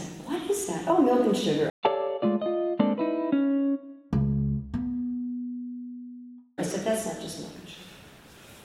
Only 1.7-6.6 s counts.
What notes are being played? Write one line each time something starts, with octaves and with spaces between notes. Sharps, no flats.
G4 A4 C#5 D5 F5 A5
G#3 A3 F4 D5
F4 D#5
G#3 A#3 C4 D4 A4 D5
D#4 E4 B4
C#4
C#2
B3